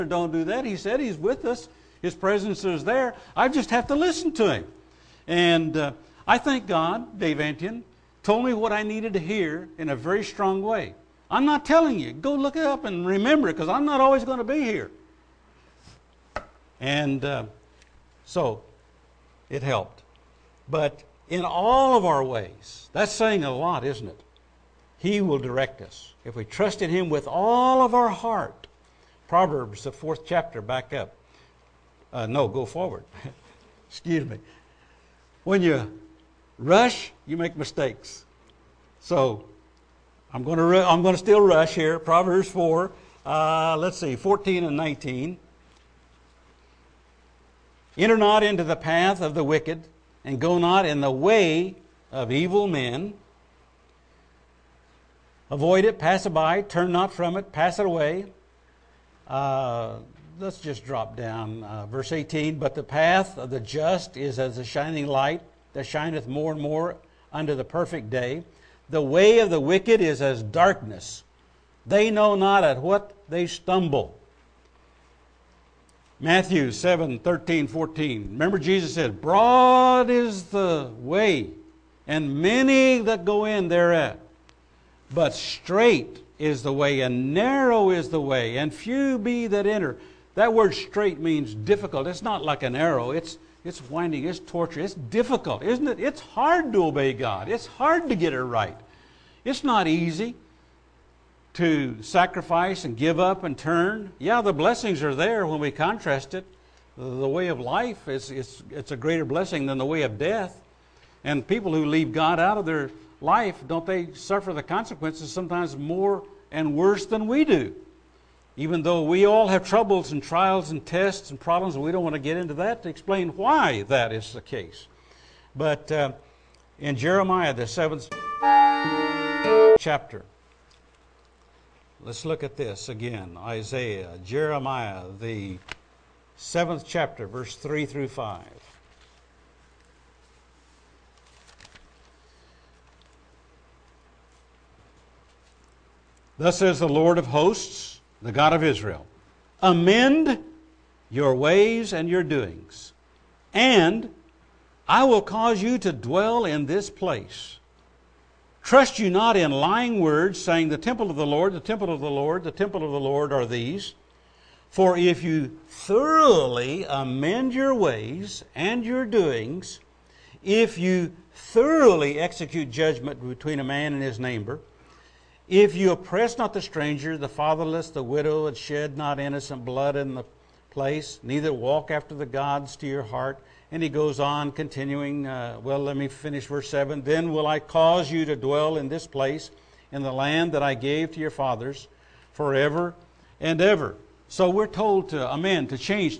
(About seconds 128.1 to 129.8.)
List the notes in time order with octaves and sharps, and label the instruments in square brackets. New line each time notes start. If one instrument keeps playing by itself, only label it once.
[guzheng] D5
[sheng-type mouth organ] D4 A#4 A#5 [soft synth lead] G#5
[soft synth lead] D#3
[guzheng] A3 [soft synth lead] D5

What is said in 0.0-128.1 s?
or don't do that. He said He's with us. His presence is there. I just have to listen to Him. And uh, I thank God, Dave Antion, told me what I needed to hear in a very strong way. I'm not telling you. Go look it up and remember it because I'm not always going to be here. And uh, so it helped. But in all of our ways, that's saying a lot, isn't it? He will direct us. If we trust in Him with all of our heart. Proverbs, the fourth chapter, back up. Uh, no, go forward. Excuse me. When you rush, you make mistakes. So I'm going to, I'm going to still rush here. Proverbs 4, uh, let's see, 14 and 19. Enter not into the path of the wicked, and go not in the way of evil men. Avoid it, pass it by, turn not from it, pass it away. Uh, let's just drop down. Uh, verse 18 But the path of the just is as a shining light that shineth more and more unto the perfect day. The way of the wicked is as darkness. They know not at what they stumble. Matthew 7 13, 14. Remember, Jesus said, Broad is the way, and many that go in thereat. But straight is the way, and narrow is the way, and few be that enter. That word straight means difficult. It's not like an arrow, it's, it's winding, it's torture, it's difficult, isn't it? It's hard to obey God, it's hard to get it right. It's not easy to sacrifice and give up and turn. Yeah, the blessings are there when we contrast it. The way of life is it's, it's a greater blessing than the way of death. And people who leave God out of their life, don't they suffer the consequences sometimes more and worse than we do? Even though we all have troubles and trials and tests and problems, and we don't want to get into that to explain why that is the case. But uh, in Jeremiah, the seventh